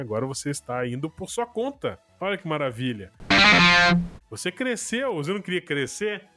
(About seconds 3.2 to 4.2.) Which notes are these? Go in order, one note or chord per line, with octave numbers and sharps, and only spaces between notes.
G2
G3
G#3
F2
F3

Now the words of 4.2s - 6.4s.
Você cresceu, você não queria crescer?